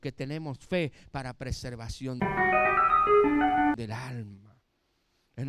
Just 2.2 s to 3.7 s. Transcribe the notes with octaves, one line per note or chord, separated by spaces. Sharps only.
G3
F#4
D#5
G4
E6
D#6
G#4
D4
F#5
D4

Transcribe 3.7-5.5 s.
del alma. En